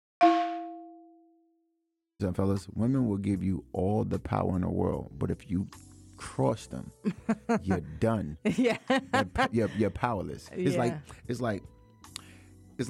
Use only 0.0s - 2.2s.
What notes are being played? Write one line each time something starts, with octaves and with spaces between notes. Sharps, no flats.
E4 F5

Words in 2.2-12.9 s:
something, fellas. Women will give you all the power in the world, but if you cross them, you're done. yeah. You're, you're, you're powerless. It's Yeah. like it's like it's